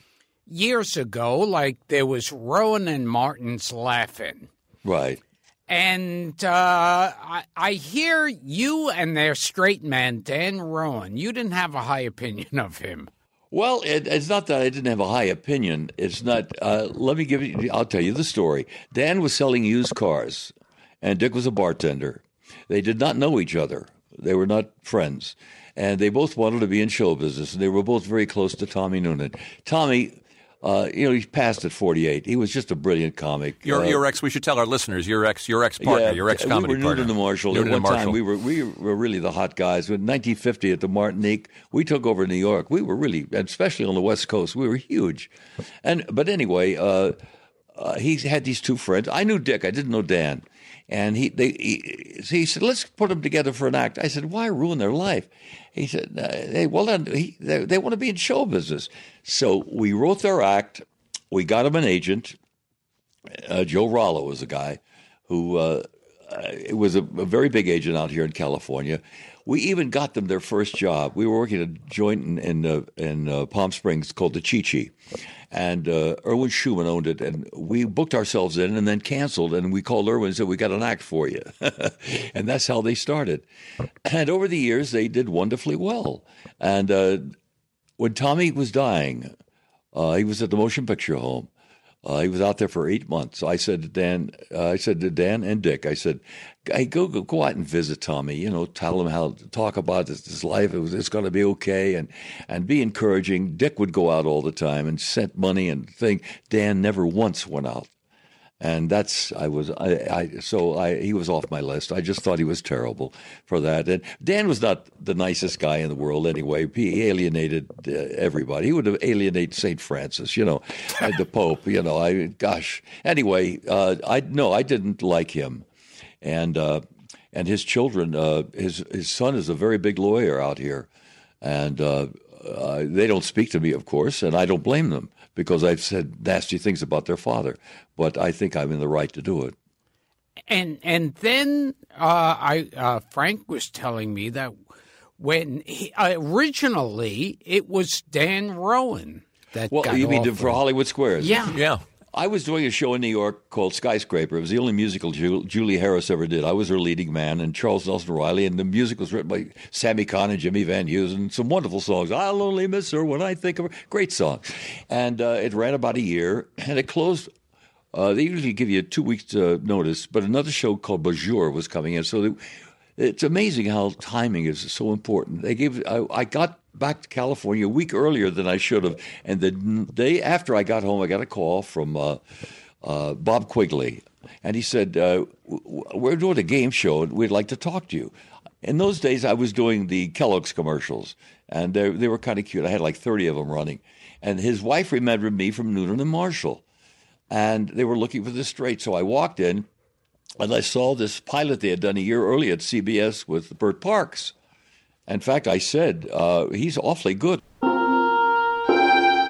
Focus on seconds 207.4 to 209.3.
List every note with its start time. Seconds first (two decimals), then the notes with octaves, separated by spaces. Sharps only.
207.63 C4 F4 A#4
208.69 C#4 F4 A4 G5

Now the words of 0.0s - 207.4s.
years ago, like there was Rowan and Martin's Laugh-In. Right. And uh, I, I hear you and their straight man, Dan Rowan, you didn't have a high opinion of him. Well, it, it's not that I didn't have a high opinion. It's not. Uh, let me give you. I'll tell you the story. Dan was selling used cars, and Dick was a bartender. They did not know each other. They were not friends, and they both wanted to be in show business. And they were both very close to Tommy Noonan. Tommy, uh, you know, he passed at forty-eight. He was just a brilliant comic. Your, Uh, your ex, we should tell our listeners, your ex, your ex partner, your ex comedy we were partner. Noonan and Marshall. Noonan At one Marshall. time, we were we were really the hot guys. In 1950 at the Martinique, we took over New York. We were really, especially on the West Coast, we were huge. And but anyway, uh, uh, he had these two friends. I knew Dick. I didn't know Dan. And he, they, he, he said, let's put them together for an act. I said, why ruin their life? He said, uh, hey, well, then he, they, they want to be in show business. So we wrote their act. We got him an agent uh, Joe Rollo was a guy who uh, uh, was a, a very big agent out here in California. We even got them their first job. We were working at a joint in in, uh, in uh, Palm Springs called the Chi Chi, and uh, Erwin Schumann owned it. And we booked ourselves in, and then canceled. And we called Erwin and said, "We got an act for you," and that's how they started. And over the years, they did wonderfully well. And uh, when Tommy was dying, uh, he was at the motion picture home. Uh, he was out there for eight months. I said to Dan, uh, I said to Dan and Dick, I said, "Hey, go go, go out and visit Tommy. You know, tell him how to talk about his, his life. It was, it's going to be okay, and and be encouraging." Dick would go out all the time and sent money and thing. Dan never once went out, and that's I was I, I so I he was off my list. I just thought he was terrible for that. And Dan was not the nicest guy in the world anyway. He alienated uh, everybody. He would have alienated Saint Francis, you know, the Pope. You know, I gosh. Anyway, uh, I no, I didn't like him, and uh, and his children. Uh, his his son is a very big lawyer out here, and. Uh, uh, they don't speak to me, of course, and I don't blame them because I've said nasty things about their father. But I think I'm in the right to do it. And and then uh, I uh, Frank was telling me that when he, originally it was Dan Rowan that Well, got you mean offered. for Hollywood Squares? Yeah. Yeah. I was doing a show in New York called Skyscraper. It was the only musical Ju- Julie Harris ever did. I was her leading man, and Charles Nelson Reilly, and the music was written by Sammy Cahn and Jimmy Van Heusen, and some wonderful songs. I'll only miss her when I think of her. Great song. And uh, it ran about a year, and it closed. Uh, they usually give you two weeks uh, notice, but another show called Bonjour was coming in. So they, it's amazing how timing is so important. They gave. I, I got back to California a week earlier than I should have, and the day after I got home, I got a call from uh, uh, Bob Quigley, and he said, uh, "We're doing a game show, and we'd like to talk to you." In those days, I was doing the Kellogg's commercials, and they they were kind of cute. I had like thirty of them running, and his wife remembered me from Noonan and Marshall. and they were looking for this straight. So I walked in, and I saw this pilot they had done a year earlier at CBS with Bert Parks. In fact, I said, uh, he's awfully good.